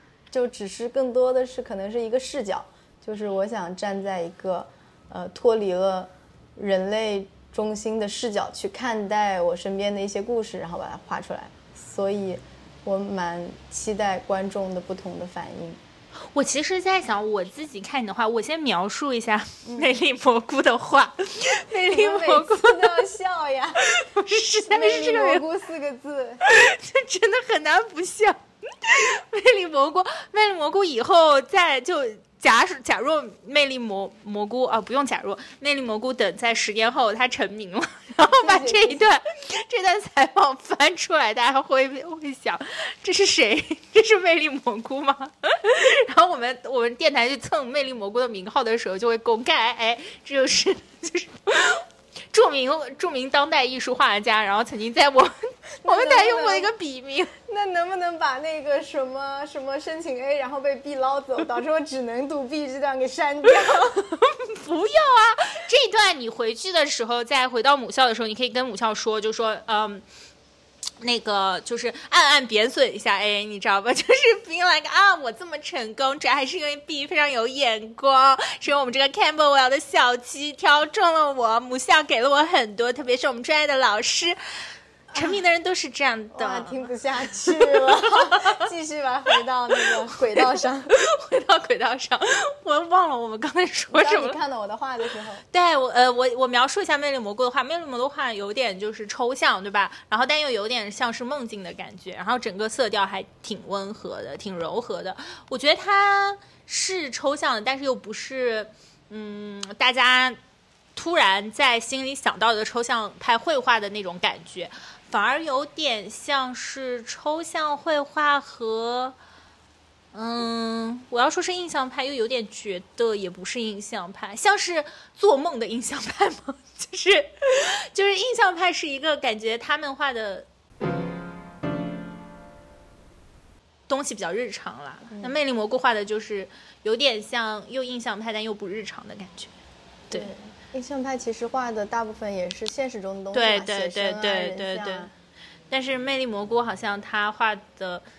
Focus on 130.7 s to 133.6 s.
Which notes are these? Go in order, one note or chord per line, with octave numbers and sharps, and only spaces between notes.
C#3 F3 F#3 G#3 B3
C#3 F3 A3 D4